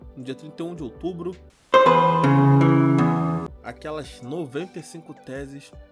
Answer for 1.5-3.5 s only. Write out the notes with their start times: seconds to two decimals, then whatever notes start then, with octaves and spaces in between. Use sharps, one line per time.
1.74 C5
1.86 E2 B4
2.24 C#3
2.61 E3
2.98 E2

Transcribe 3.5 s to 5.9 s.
aquelas 95 teses